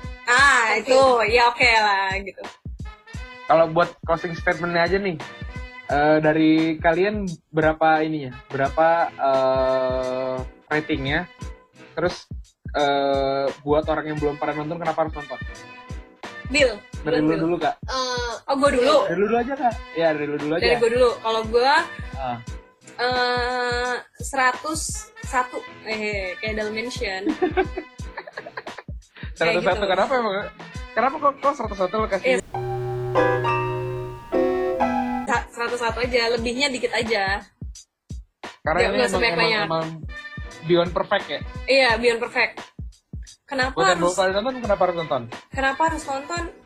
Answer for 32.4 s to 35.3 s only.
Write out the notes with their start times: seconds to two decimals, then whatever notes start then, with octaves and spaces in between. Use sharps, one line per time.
32.54 B2 G5
33.15 D#4 G4 B4 C5 G#6
33.44 A#5 D6 E7
34.32 C4 E4 F#4
34.80 B3 E5 G5 G#5